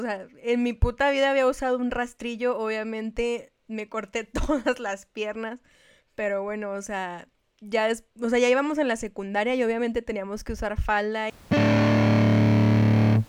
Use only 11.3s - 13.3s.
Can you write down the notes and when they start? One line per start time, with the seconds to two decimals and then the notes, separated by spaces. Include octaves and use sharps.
11.53 A2 D4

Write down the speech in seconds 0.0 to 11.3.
O sea, en mi puta vida había usado un rastrillo, obviamente me corté todas las piernas, pero bueno, o sea, ya es, o sea, ya íbamos en la secundaria y obviamente teníamos que usar falda